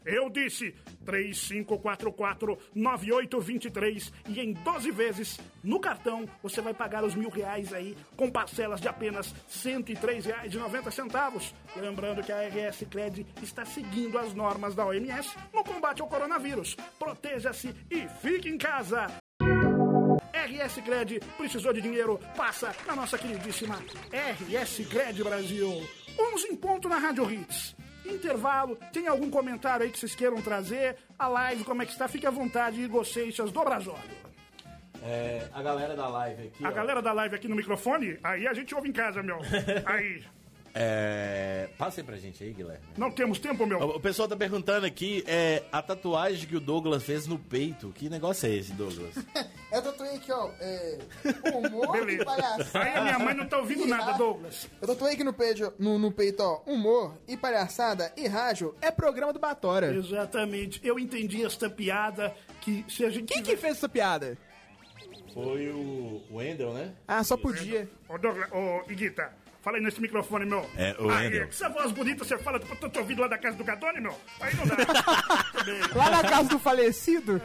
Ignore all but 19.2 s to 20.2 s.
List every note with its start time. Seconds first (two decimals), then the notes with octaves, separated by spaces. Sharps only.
19.40 D2 A2 F#4 B4
19.62 D3 G3 B3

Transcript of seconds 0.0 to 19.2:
Eu disse 3544 9823 e em 12 vezes no cartão você vai pagar os mil reais aí com parcelas de apenas R$ 103,90. Lembrando que a RS Cred está seguindo as normas da OMS no combate ao coronavírus. Proteja-se e fique em casa.